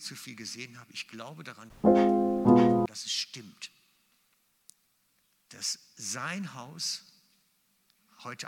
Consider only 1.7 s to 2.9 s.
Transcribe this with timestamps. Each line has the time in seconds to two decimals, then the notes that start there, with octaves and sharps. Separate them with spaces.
1.84 G#3 C4 F4 C5
2.45 B2 G#3 B3 F4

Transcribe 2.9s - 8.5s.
dass es stimmt, dass sein Haus heute